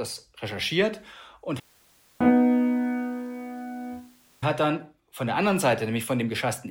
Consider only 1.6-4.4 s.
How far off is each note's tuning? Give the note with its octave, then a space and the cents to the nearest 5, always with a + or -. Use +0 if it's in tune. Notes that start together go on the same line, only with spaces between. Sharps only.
B3 +0 D#4 +0